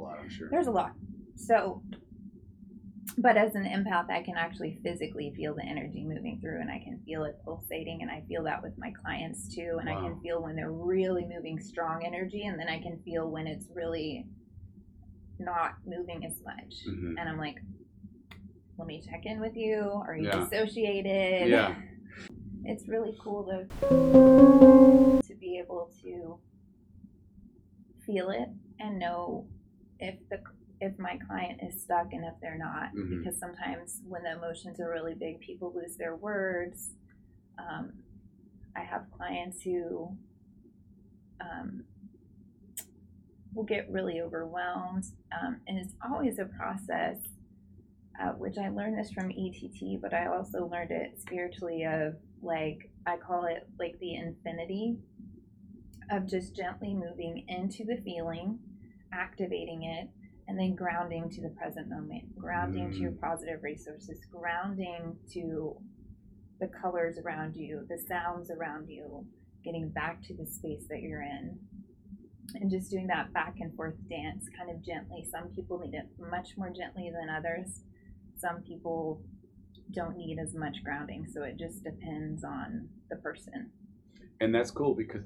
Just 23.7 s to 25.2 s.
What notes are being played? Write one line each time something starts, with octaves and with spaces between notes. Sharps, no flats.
C#5
E3 A#3 C4 C5
C4 C5
C5
C#4 C#5
C4 C5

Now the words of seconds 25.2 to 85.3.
to be able to feel it and know if the if my client is stuck and if they're not. Mhm. Because sometimes when the emotions are really big, people lose their words. Um, I have clients who um, will get really overwhelmed, um, and it's always a process. Uh, which I learned this from ETT, but I also learned it spiritually of like I call it like the infinity of just gently moving into the feeling, activating it, and then grounding to the present moment, grounding to your positive resources, grounding to the colors around you, the sounds around you, getting back to the space that you're in. And just doing that back and forth dance kind of gently. Some people need it much more gently than others. Some people don't need as much grounding. So it just depends on the person. And that's cool because